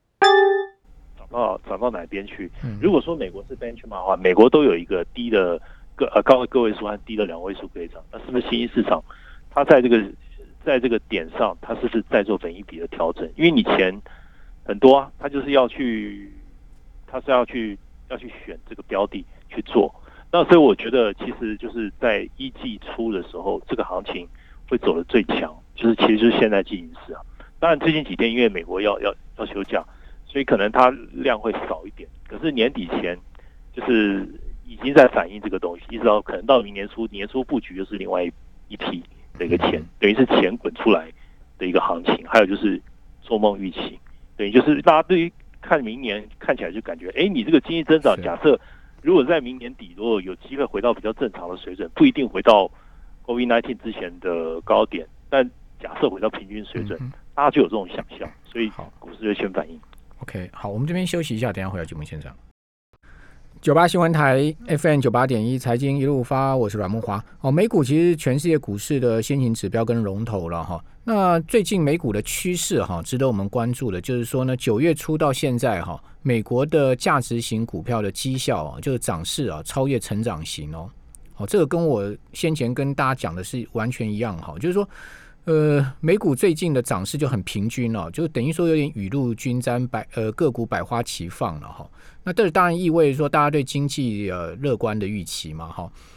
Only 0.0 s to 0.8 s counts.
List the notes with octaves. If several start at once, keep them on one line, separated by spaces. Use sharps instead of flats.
G4 G#4 A6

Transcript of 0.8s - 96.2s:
涨到涨到哪边去？如果说美国是 benchmark 的话，美国都有一个低的 个呃高的个位数和低的两位数可以涨，那是不是新兴市场它在这个在这个点上，它是不是在做本一笔的调整？因为你钱很多啊，它就是要去，它是要去要去选这个标的去做。那所以我觉得，其实就是在一季初的时候，这个行情会走的最强，就是其实就是现在进行时啊。当然，最近几天因为美国要要要休假，所以可能它量会少一点。可是年底前就是已经在反映这个东西，一直到可能到明年初，年初布局又是另外一批的一个钱，等于是钱滚出来的一个行情。还有就是做梦预期，等于就是大家对于看明年看起来就感觉，哎，你这个经济增长，假设如果在明年底如果有机会回到比较正常的水准，不一定回到 COVID-19 之前的高点，但 假设回到平均水准。大家就有这种想象，所以股市就先反应。OK，好，我们这边休息一下，等下回到节目现场。九八新闻台 FM 九八点一财经一路发，我是阮木华。哦，美股其实全世界股市的先行指标跟龙头了哈。那最近美股的趋势哈，值得我们关注的，就是说呢，九月初到现在哈，美国的价值型股票的绩效啊，就是涨势啊，超越成长型哦。哦，这个跟我先前跟大家讲的是完全一样哈，就是说。呃，美股最近的涨势就很平均了，就等于说有点雨露均沾，百呃个股百花齐放了哈。那这当然意味着说大家对经济呃乐观的预期嘛哈。